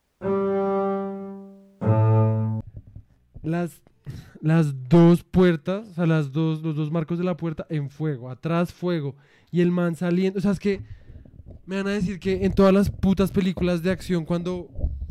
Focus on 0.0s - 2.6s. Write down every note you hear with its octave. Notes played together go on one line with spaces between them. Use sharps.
G3
A2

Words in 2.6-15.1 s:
las, las dos puertas, o sea, las dos, los dos marcos de la puerta en fuego, atrás fuego. Y el man saliendo. O sea, es que me van a decir que en todas las putas películas de acción, cuando